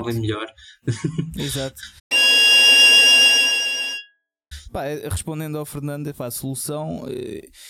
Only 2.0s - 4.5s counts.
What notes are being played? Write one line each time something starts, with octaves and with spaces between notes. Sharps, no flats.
G#6 F7